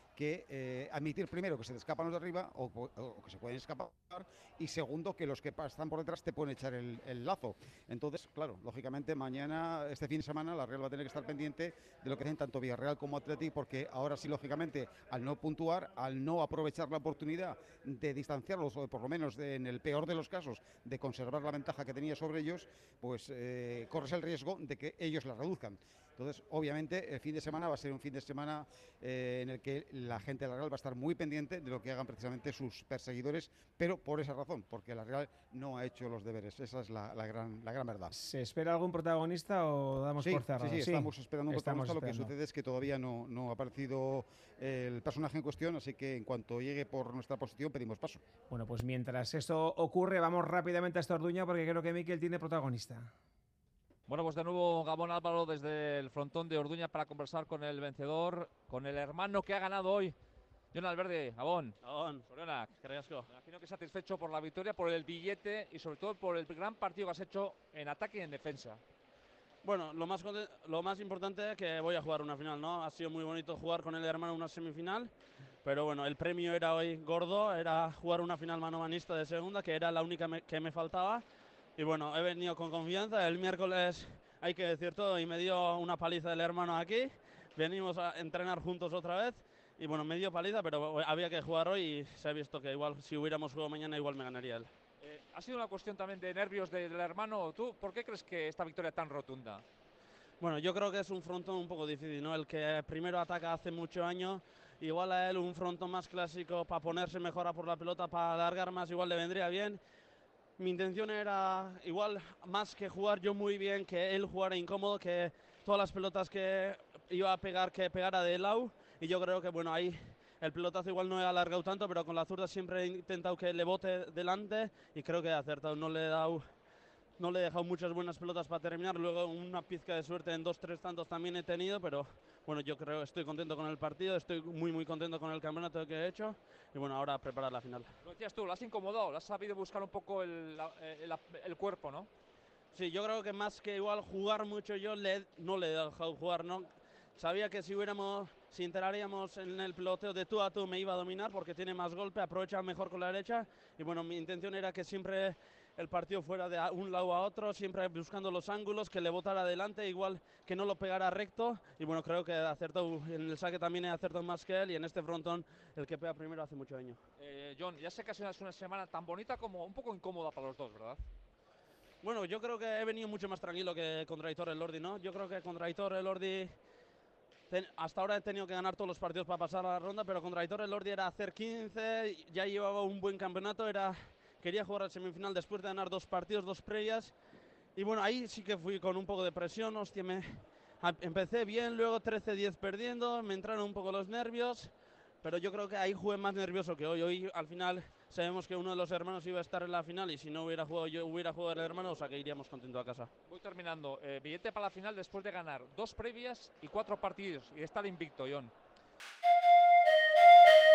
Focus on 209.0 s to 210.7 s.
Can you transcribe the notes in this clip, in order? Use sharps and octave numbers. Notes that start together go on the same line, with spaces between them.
F5
F5
D#5
F5
D#5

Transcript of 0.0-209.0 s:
que eh, admitir primero que se te escapan los de arriba o, que se pueden escapar y segundo que los que están por detrás te pueden echar el, lazo. Claro, lógicamente mañana, este fin de semana, la Real va a tener que estar pendiente de lo que hacen tanto Villarreal como Atleti, porque ahora sí, lógicamente, al no puntuar, al no aprovechar la oportunidad de distanciarlos, o por lo menos en el peor de los casos, de conservar la ventaja que tenía sobre ellos, pues eh, corres el riesgo de que ellos la reduzcan. Entonces, obviamente, el fin de semana va a ser un fin de semana eh, en el que la gente de la Real va a estar muy pendiente de lo que hagan precisamente sus perseguidores, pero por esa razón, porque la Real no ha hecho los deberes. Esa es la, la gran, la gran verdad. ¿Se espera algún protagonista o damos Sí, por sí, cerrado? sí, estamos esperando un estamos protagonista. Lo que sucede es que todavía no, no ha aparecido el personaje en cuestión, así que en cuanto llegue por nuestra posición pedimos paso. Bueno, pues mientras esto ocurre, vamos rápidamente a esta orduña porque creo que Miquel tiene protagonista. Bueno, pues de nuevo Gabón Álvaro desde el frontón de Orduña para conversar con el vencedor, con el hermano que ha ganado hoy. Jon Alverde, Gabón. Gabón. Sorionak. Me imagino que satisfecho por la victoria, por el billete y sobre todo por el gran partido que has hecho en ataque y en defensa. Bueno, lo más, lo más importante es que voy a jugar una final, ¿no? Ha sido muy bonito jugar con el hermano una semifinal, pero bueno, el premio era hoy gordo, era jugar una final manomanista de segunda, que era la única me- que me faltaba. Y bueno, he venido con confianza. El miércoles, hay que decir todo, y me dio una paliza el hermano aquí. Venimos a entrenar juntos otra vez. Y bueno, me dio paliza, pero había que jugar hoy y se ha visto que igual si hubiéramos jugado mañana igual me ganaría él. Eh, ¿Ha sido una cuestión también de nervios del hermano? ¿Tú por qué crees que esta victoria tan rotunda? Bueno, yo creo que es un frontón un poco difícil, ¿no? El que primero ataca hace muchos años, igual a él un frontón más clásico para ponerse mejor a por la pelota, para alargar más, igual le vendría bien. Mi intención era igual más que jugar yo muy bien, que él jugara incómodo, que todas las pelotas que iba a pegar, que pegara de lado. Y yo creo que bueno, ahí el pelotazo igual no he alargado tanto, pero con la zurda siempre he intentado que le bote delante y creo que he acertado. No le he dado no le he dejado muchas buenas pelotas para terminar. Luego una pizca de suerte en dos, tres tantos también he tenido, pero bueno, yo creo estoy contento con el partido, estoy muy, muy contento con el campeonato que he hecho y bueno, ahora preparar la final. Lo decías tú, lo has incomodado, lo has sabido buscar un poco el, el, cuerpo, ¿no? Sí, yo creo que más que igual jugar mucho yo le, no le he dejado jugar, ¿no? Sabía que si hubiéramos, si entraríamos en el peloteo de tú a tú me iba a dominar porque tiene más golpe, aprovecha mejor con la derecha y bueno, mi intención era que siempre el partido fuera de un lado a otro, siempre buscando los ángulos, que le botara adelante, igual que no lo pegara recto. Y bueno, creo que acertó en el saque también he acertado más que él y en este frontón el que pega primero hace mucho daño. Eh, John, ya sé que ha sido una semana tan bonita como un poco incómoda para los dos, ¿verdad? Bueno, yo creo que he venido mucho más tranquilo que contra Hitor el Lordi, ¿no? Yo creo que contra Hitor el Lordi hasta ahora he tenido que ganar todos los partidos para pasar a la ronda, pero contra Hitor el Lordi era hacer 15, ya llevaba un buen campeonato, era quería jugar al semifinal después de ganar dos partidos, dos previas. Y bueno, ahí sí que fui con un poco de presión, hostia, me, empecé bien, luego 13-10 perdiendo, me entraron un poco los nervios, pero yo creo que ahí jugué más nervioso que hoy. Hoy al final sabemos que uno de los hermanos iba a estar en la final y si no hubiera jugado yo, hubiera jugado el hermano, o sea que iríamos contento a casa. Voy terminando. Eh, billete para la final después de ganar dos previas y cuatro partidos y estar invicto, John.